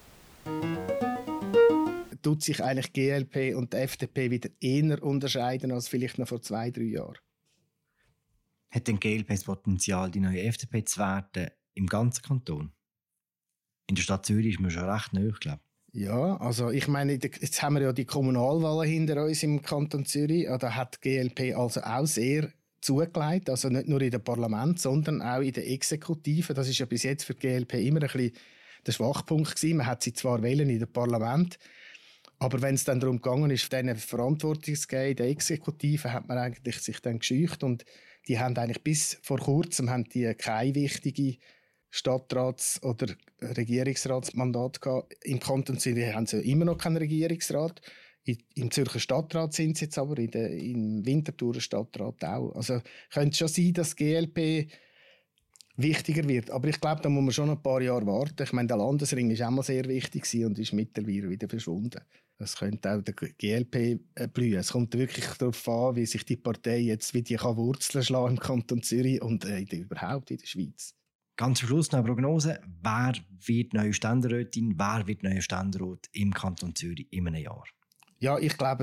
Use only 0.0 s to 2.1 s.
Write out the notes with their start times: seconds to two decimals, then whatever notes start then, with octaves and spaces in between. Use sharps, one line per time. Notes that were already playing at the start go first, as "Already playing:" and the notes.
0.46 D#3
0.62 E3
0.74 F#2
0.88 C#5
1.01 B3
1.16 B4
1.27 D#4
1.41 G3
1.54 A#4
1.69 D#4
1.86 F4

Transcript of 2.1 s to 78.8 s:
tut sich eigentlich GLP und die FDP wieder eher unterscheiden als vielleicht noch vor zwei, drei Jahren. Hat denn GLP das Potenzial, die neue FDP zu werden im ganzen Kanton? In der Stadt Zürich ist man schon recht nahe, glaube ich. Ja, also ich meine, jetzt haben wir ja die Kommunalwahlen hinter uns im Kanton Zürich. Da hat GLP also auch sehr zugelegt, also nicht nur in der Parlament, sondern auch in der Exekutive. Das ist ja bis jetzt für die GLP immer ein bisschen der Schwachpunkt gewesen. Man hat sie zwar wählen in dem Parlament, aber wenn es dann darum gegangen ist, denen Verantwortung zu geben, der Exekutive, hat man eigentlich sich dann gescheucht und die haben eigentlich bis vor kurzem haben die keine wichtige Stadtrats- oder Regierungsratsmandat gehabt. Im Kanton Zürich haben sie immer noch keinen Regierungsrat. Im Zürcher Stadtrat sind sie jetzt aber, in der, im Winterthurer Stadtrat auch. Also könnte schon sein, dass GLP wichtiger wird. Aber ich glaube, da muss man schon ein paar Jahre warten. Ich meine, der Landesring ist auch mal sehr wichtig und ist mittlerweile wieder verschwunden. Das könnte auch der GLP äh, blühen. Es kommt wirklich darauf an, wie sich die Partei jetzt wie die kann Wurzeln schlagen im Kanton Zürich und äh, überhaupt in der Schweiz. Ganz zum Schluss noch eine Prognose. Wer wird neue Ständerätin, wer wird neue Ständerat im Kanton Zürich in einem Jahr? Ja, ich glaube,